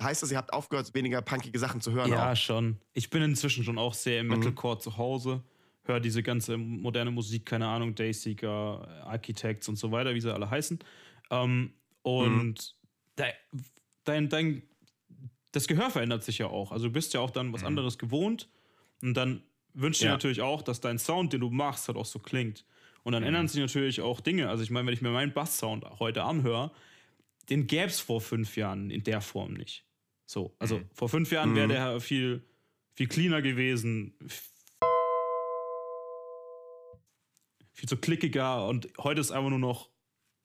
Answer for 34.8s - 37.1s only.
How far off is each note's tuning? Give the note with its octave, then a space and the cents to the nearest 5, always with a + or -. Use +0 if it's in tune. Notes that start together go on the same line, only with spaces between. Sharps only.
B4 +0 E5 -5 C6 -30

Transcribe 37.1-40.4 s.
viel zu klickiger und heute ist einfach nur noch